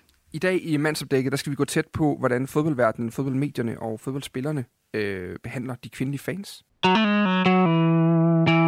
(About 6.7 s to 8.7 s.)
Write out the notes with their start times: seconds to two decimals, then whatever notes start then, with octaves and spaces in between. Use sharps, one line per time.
6.84 F#3
6.95 A3
7.04 G#3
7.25 F#3
7.46 F#3
7.66 E3
8.47 E3